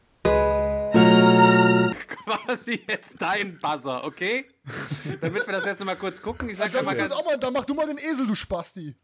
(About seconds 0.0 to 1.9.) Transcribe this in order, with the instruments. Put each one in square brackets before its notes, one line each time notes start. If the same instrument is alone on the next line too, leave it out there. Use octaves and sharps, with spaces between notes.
[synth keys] C#2 [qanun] G#3 B4
[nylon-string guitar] B2 F#3 [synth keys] A3 F4 A4 [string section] A#5 F6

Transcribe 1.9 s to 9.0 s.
quasi jetzt dein Buzzer, okay? Damit wir das jetzt mal kurz gucken. Ich sag Dann, mal mach ganz, mal, dann mach du mal den Esel, du Spasti.